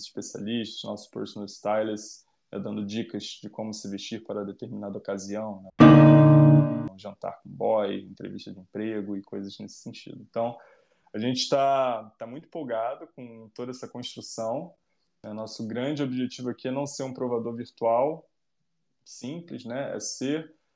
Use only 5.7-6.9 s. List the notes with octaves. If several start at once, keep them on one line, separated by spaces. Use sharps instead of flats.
A#2 D3 D#4